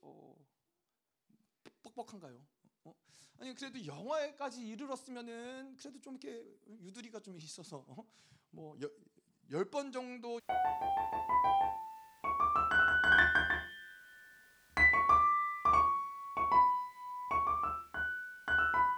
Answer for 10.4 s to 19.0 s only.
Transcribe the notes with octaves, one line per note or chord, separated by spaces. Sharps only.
F#5
A5
G5
A5
A5
B5
G5
A5
C#6
D6
E6
F#6
E6
F#6
F#6
G6
A6
G6
A6
B6
C#6
D6
D6
C#6
C#6
B5
C#6
D6
E6
F#6
F#6
E6
B5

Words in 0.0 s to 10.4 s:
어, 뻑뻑한가요? 어? 아니 그래도 영화에까지 이르렀으면은 그래도 좀 이렇게 유두리가 좀 있어서 어? 뭐열번 정도